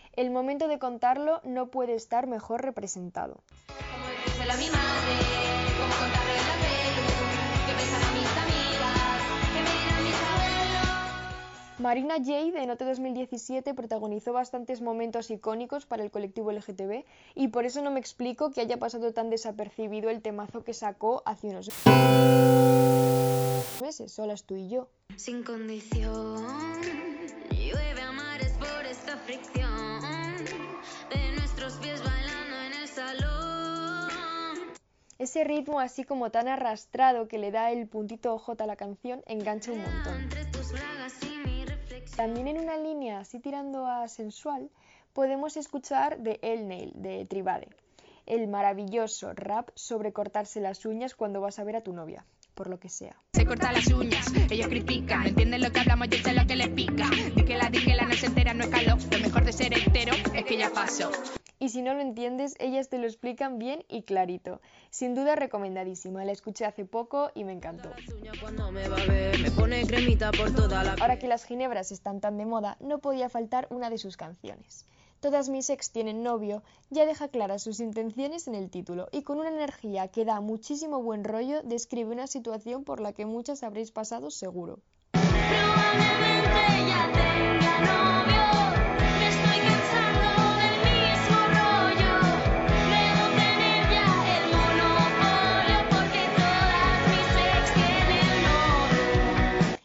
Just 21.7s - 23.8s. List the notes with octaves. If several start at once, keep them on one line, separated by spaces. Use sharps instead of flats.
C3 B4